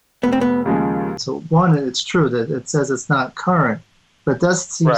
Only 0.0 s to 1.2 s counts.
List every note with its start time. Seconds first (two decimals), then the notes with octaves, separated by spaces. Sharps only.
0.23 F1 B3
0.32 C4
0.41 B3
0.66 D#2 C#3 F3 G#3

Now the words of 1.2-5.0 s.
So one, it's true that it says it's not current, but it does seem Right.